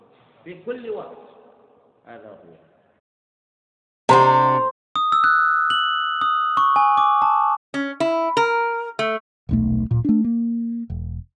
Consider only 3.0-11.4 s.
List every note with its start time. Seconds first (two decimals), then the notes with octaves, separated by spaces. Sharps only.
4.09 C3 D4 F#4 C5 A#5
4.96 D#6
5.12 E6
5.24 F#6
5.70 F#7
6.21 D#6
6.57 C#6
6.76 G#5
6.97 D6
7.22 A5
7.74 C#4
8.00 E4
8.37 A#4
8.99 A3
9.49 D#1 B1 A3
9.91 D1 A#2
10.05 A3 D4
10.24 A#3
10.90 E1